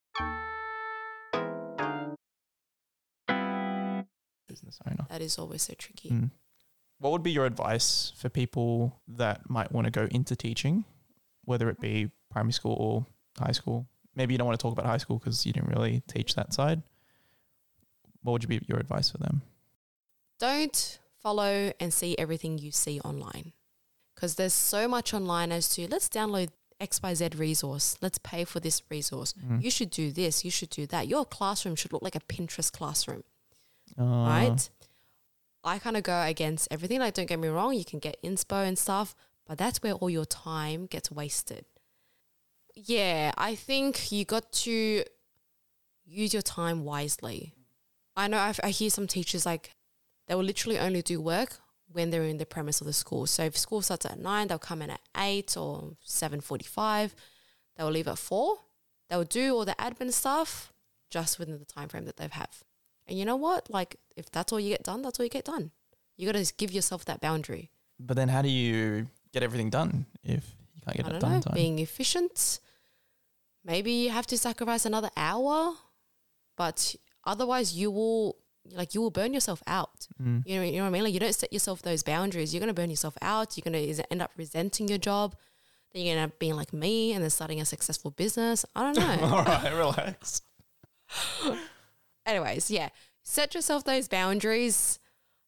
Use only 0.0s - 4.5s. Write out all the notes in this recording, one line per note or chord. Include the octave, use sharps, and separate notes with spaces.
D#2 A4 G5 C#6
E3 G#3 B3 C4 E4 A#4
D3 D#4 F#4 G#4 F5 A#5
G3 B3 C4 E4 F4 B4